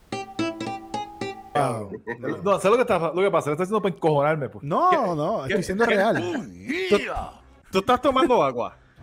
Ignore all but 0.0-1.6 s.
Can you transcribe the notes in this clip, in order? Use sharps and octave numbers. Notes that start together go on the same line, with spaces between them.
G4
E4
E4
G4
G#4
G4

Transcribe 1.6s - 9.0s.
wow. No, sé lo que, está, lo que pasa, lo está haciendo para encojonarme. Pues. No, no, estoy siendo qué- real. Tú estás tomando agua.